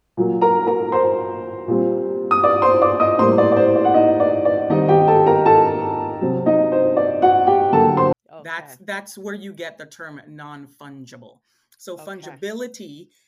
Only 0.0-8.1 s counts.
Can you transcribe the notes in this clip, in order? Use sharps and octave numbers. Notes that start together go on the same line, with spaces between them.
A#2 F#3 A#3
A#4 A#5
A#4 A#5
C5 C6
A#2 G3 C4
D#6
D5 D6
C5 C6
D5 D6
D#5 D#6
A2 G3 A#3 C5 C6
D5
D5
C5
D5
F#5
D#4 D#5
D5
D5
D#3 G3 C4 D#4 D#5
G4 G5
A4 A5
A#4 A#5
A4 A5
C3 F#3 C4
D#4 D#5
C5
D5
F#4 F#5
G4 G5
D3 F#3 A#3 A4 A5
C5 C6